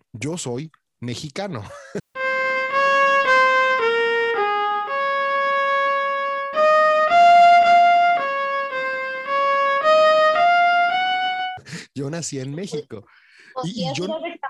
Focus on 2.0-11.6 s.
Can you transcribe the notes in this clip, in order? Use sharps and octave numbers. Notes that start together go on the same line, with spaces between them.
C5
C#5
C5
A#4
G#4
C#5
D#5
F5
F5
C#5
C5
C#5
D#5
F5
F#5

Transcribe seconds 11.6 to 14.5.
yo nací en México. y, yo